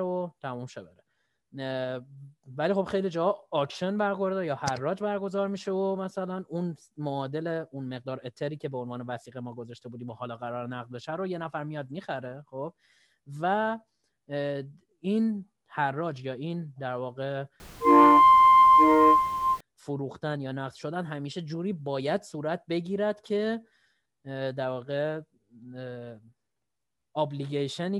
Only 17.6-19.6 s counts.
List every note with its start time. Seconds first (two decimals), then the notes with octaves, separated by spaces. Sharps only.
17.82 D4 F4 A#4 C6
18.77 D#4 A#4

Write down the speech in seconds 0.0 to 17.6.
و تموم شه بره. ولی خب خیلی جا آکشن برگزار یا حراج برگزار میشه و مثلا اون معادل اون مقدار اتری که به عنوان وسیقه ما گذاشته بودیم و حالا قرار نقد بشه رو یه نفر میاد می‌خره خب؟ و این حراج یا این در واقع